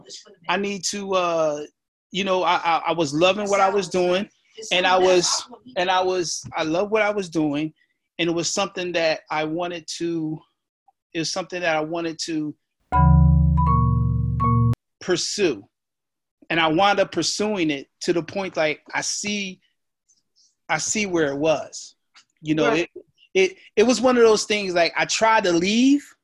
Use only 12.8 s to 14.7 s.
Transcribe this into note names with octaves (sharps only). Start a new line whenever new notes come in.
D2 C#3 E3 B5
B5
A#2 A#3 C#6
A#2 A#3 C#6